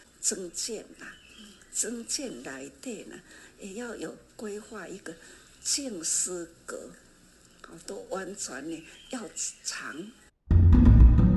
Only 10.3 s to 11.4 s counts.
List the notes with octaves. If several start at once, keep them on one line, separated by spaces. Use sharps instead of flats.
F2
F3 B3
A1
D#4
E3 F#3